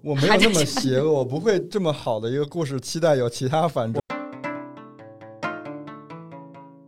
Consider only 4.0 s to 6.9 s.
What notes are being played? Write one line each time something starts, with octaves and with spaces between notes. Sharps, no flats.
A3 C4 D4
C3
D4 E4
C3
A3
A2
A2
A3 D#4 F4
D3
A3
E3
C#3
C#3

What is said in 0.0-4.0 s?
我没有那么邪恶，我不会这么好的一个故事期待有其他反转。